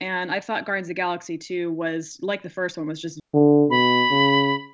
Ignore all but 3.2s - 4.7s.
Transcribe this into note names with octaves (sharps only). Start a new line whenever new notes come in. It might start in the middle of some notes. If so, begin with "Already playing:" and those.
D3
B2 B5
C#3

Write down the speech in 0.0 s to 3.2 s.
And I thought Guardians of the Galaxy 2 was like the first one was just